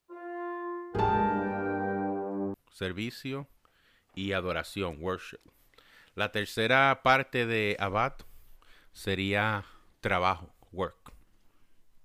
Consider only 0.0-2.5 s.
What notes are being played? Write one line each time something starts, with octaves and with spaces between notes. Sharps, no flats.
F4
G2 G#3 A#3 E4 G#4 A#4 G5 A5